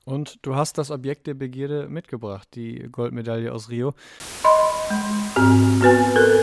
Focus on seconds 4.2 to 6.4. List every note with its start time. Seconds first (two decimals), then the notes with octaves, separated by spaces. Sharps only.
4.44 D#5 B5 C6
4.90 G#3
5.36 G#2 C4 G4
5.81 B3 F#4 B4 G#5
6.16 A4 A#4 F#6